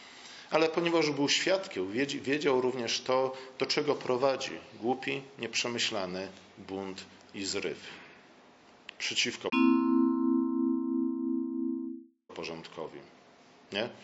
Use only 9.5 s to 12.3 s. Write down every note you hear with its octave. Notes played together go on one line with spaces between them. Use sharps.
A#3 C4 E4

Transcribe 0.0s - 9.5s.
Ale ponieważ był świadkiem, wiedział również to, do czego prowadzi głupi, nieprzemyślany bunt i zryw przeciwko